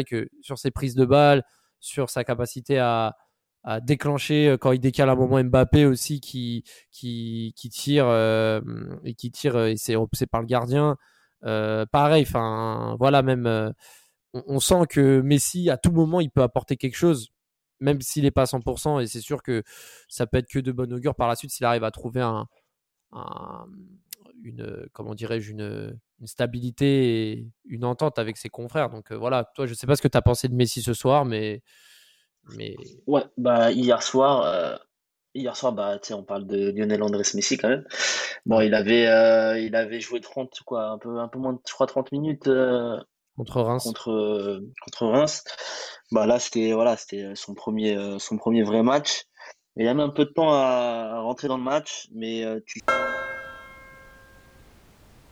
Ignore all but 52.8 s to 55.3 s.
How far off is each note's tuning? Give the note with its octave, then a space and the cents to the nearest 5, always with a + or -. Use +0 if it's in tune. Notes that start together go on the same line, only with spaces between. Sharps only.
C5 +30 E6 +40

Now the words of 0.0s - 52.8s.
que sur ses prises de balles, sur sa capacité à, à déclencher euh, quand il décale un moment Mbappé aussi qui qui qui tire euh, et qui tire et c'est repoussé par le gardien. Euh, pareil, enfin voilà même. On, sent que Messi à tout moment il peut apporter quelque chose même s'il n'est pas à 100% et c'est sûr que ça peut être que de bon augure par la suite s'il arrive à trouver un, un- une comment dirais-je une, stabilité et une entente avec ses confrères donc euh, voilà toi je sais pas ce que tu as pensé de Messi ce soir mais mais Ouais, bah hier soir, euh, hier soir, bah on parle de Lionel Andrés Messi quand même. Bon, il avait, euh, il avait joué 30, quoi, un peu, un peu moins de, je crois, 30 minutes contre Reims contre, euh, contre Reims. Bah là, c'était, voilà, c'était son premier, euh, son premier vrai match. Il a mis un peu de temps à, rentrer dans le match, mais euh, tu